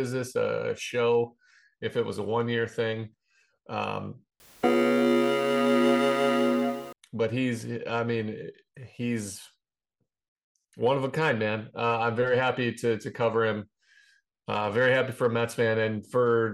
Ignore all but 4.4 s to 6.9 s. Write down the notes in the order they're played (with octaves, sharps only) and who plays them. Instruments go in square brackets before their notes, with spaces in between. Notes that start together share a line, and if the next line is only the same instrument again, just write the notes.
[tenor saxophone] C#3 [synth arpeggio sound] B3 F4